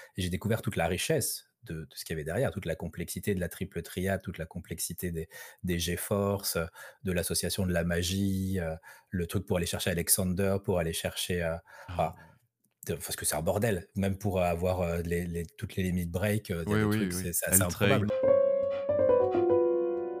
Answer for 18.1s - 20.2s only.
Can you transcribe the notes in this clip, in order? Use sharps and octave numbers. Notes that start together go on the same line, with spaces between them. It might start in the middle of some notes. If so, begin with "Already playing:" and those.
Already playing: C5
C5
C#5
D5
C5
B4
F#4
F4
B4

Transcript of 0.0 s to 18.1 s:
Et j'ai découvert toute la richesse de, ce qu'il y avait derrière, toute la complexité de la triple triade, toute la complexité des, des G-Force, de l'association de la magie, le truc pour aller chercher Alexander, pour aller chercher. Ah parce que c'est un bordel, même pour avoir les, toutes les limites break, oui, oui, c'est assez improbable.